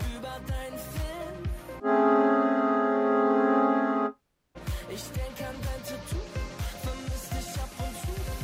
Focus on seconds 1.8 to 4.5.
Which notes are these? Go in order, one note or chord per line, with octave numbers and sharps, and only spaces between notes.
A3 C4 C#4 G#4